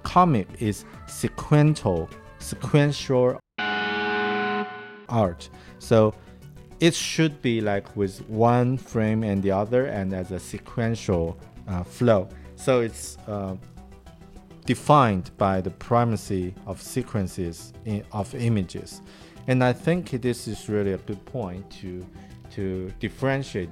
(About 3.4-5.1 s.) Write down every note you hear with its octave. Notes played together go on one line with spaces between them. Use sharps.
G#3 F#5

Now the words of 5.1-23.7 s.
art. So it should be like with one frame and the other and as a sequential uh, flow. So it's uh, defined by the primacy of sequences in, of images. And I think this is really a good point to to differentiate